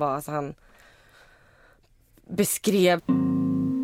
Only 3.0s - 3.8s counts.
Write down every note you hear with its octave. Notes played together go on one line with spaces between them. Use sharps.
G#2 D#3 F#3 A#3 C4